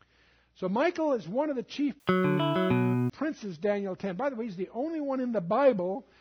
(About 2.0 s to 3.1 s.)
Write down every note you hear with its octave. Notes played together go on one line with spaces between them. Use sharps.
F#3
D3
E4
F#3
B2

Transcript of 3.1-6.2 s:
princes, Daniel 10. By the way, he's the only one in the Bible